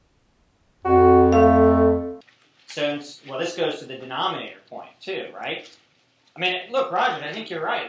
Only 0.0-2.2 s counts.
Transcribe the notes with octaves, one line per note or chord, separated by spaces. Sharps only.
F2 F#4
A3 F5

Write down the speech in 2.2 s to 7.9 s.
So, well, this goes to the denominator point too, right? I mean, look, Roger, I think you're right.